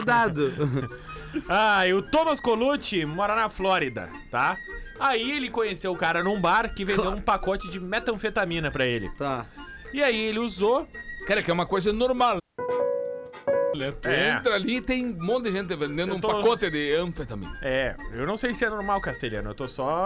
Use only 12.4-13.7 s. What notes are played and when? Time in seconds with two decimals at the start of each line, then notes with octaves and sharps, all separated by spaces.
12.58 B4
12.69 B4
12.79 C#5
13.47 C#5
13.53 B4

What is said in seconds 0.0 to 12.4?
dado. Ah, e o Thomas Colucci mora na Flórida, tá? Aí ele conheceu o cara num bar que vendeu um pacote de metanfetamina pra ele. Tá. E aí ele usou. Cara, que é uma coisa normal,